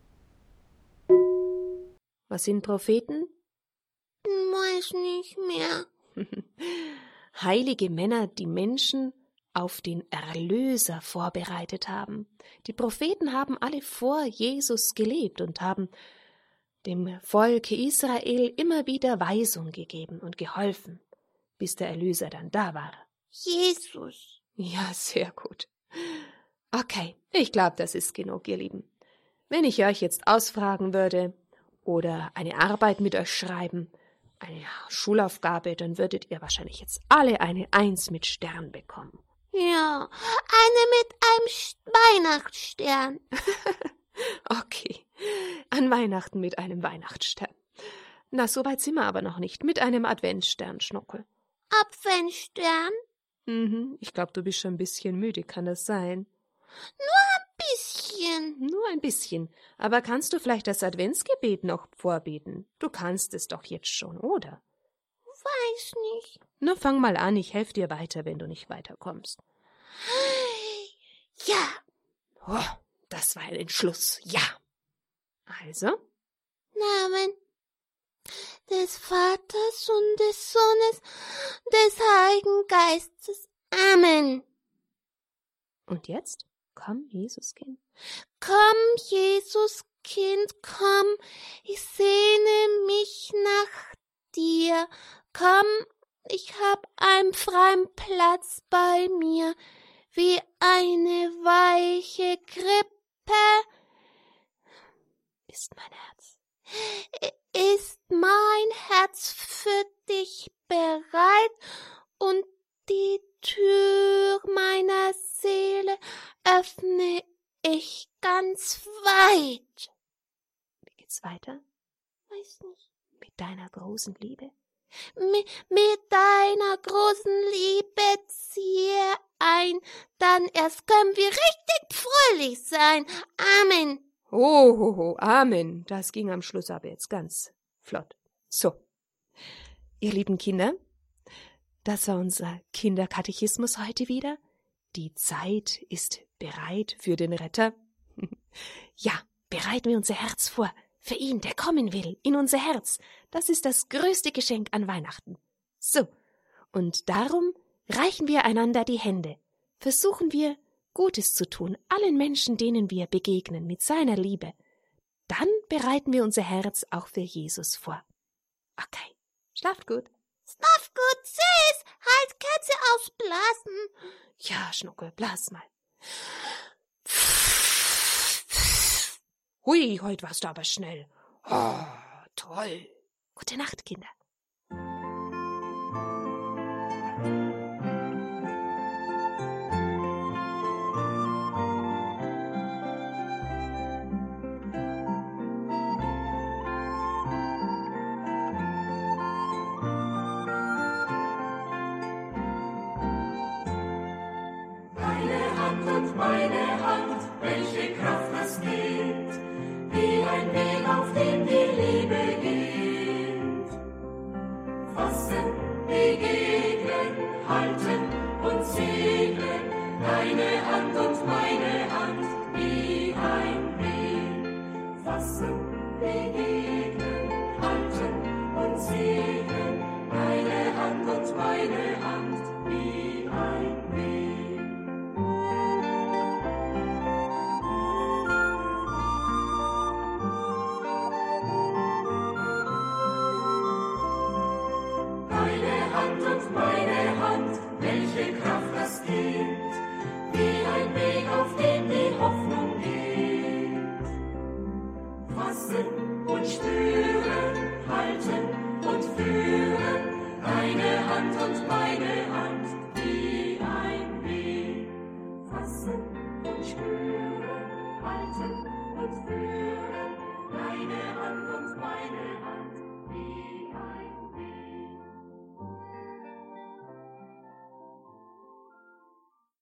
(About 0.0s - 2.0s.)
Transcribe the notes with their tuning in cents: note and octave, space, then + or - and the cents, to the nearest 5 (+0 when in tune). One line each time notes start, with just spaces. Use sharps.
F#4 -20 D#5 +0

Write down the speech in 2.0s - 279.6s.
was sind Propheten? Weiß nicht mehr. Heilige Männer, die Menschen auf den Erlöser vorbereitet haben. Die Propheten haben alle vor Jesus gelebt und haben dem Volke Israel immer wieder Weisung gegeben und geholfen, bis der Erlöser dann da war. Jesus. Ja, sehr gut. Okay, ich glaube, das ist genug, ihr Lieben. Wenn ich euch jetzt ausfragen würde oder eine Arbeit mit euch schreiben, eine Schulaufgabe, dann würdet ihr wahrscheinlich jetzt alle eine Eins mit Stern bekommen. Ja, eine mit einem Weihnachtsstern. Okay, an Weihnachten mit einem Weihnachtsstern. Na, so weit sind wir aber noch nicht. Mit einem Adventsstern, Schnuckel. Apfelstern. Mhm, ich glaube, du bist schon ein bisschen müde, kann das sein? Bisschen. Nur ein bisschen. Aber kannst du vielleicht das Adventsgebet noch vorbeten? Du kannst es doch jetzt schon, oder? Weiß nicht. Na, fang mal an, ich helfe dir weiter, wenn du nicht weiterkommst. Ja, Oh, das war ein Entschluss, ja. Also, Namen des Vaters und des Sohnes, des Heiligen Geistes. Amen. und jetzt? Komm, Jesuskind. Komm, Jesus Kind, komm, ich sehne mich nach dir. Komm, ich hab einen freien Platz bei mir, wie eine weiche Krippe Ist mein Herz. ist mein Herz für dich bereit und die Tür meiner Seele öffne ich ganz weit. Wie geht's weiter? Weiß nicht. Mit deiner großen Liebe? Mi mit deiner großen Liebe ziehe ein, dann erst können wir richtig fröhlich sein. Amen. Oh, ho, ho, Amen. Das ging am Schluss aber jetzt ganz flott. So. Ihr lieben Kinder, das war unser Kinderkatechismus heute wieder. Die Zeit ist bereit für den Retter. ja, bereiten wir unser Herz vor für ihn, der kommen will, in unser Herz. Das ist das größte Geschenk an Weihnachten. So. Und darum reichen wir einander die Hände. Versuchen wir, Gutes zu tun, allen Menschen, denen wir begegnen, mit seiner Liebe. Dann bereiten wir unser Herz auch für Jesus vor. Okay, schlaft gut. Schlaf gut, süß. Halt, Kerze ausblasen. Ja, Schnuckel, blas mal. Hui, heute warst du aber schnell. Oh, toll. Gute Nacht, Kinder.